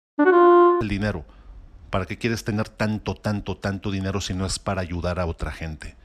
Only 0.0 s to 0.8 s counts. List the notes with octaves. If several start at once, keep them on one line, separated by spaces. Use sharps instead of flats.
D4
F#4
F4